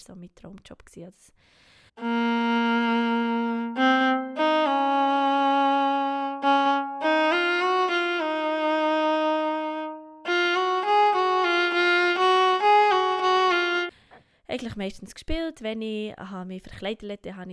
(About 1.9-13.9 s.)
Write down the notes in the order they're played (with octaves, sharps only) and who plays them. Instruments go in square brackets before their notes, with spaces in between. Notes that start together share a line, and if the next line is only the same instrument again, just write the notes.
[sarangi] A#3
C4
D#4
C#4
C#4
D#4
F4
F#4
F4
D#4
F4
F#4
G#4
F#4
F4
F4
F#4
G#4
F#4
F#4
F4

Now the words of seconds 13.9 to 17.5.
eigentlich meistens gespielt. Wenn ich habe mich verkleidet habe, habe